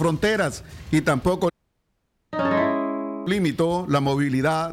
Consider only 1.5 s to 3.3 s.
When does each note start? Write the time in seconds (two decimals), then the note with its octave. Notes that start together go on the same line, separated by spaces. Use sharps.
2.33 D#4
2.39 C#4
2.45 A4
2.51 G#3
2.57 E4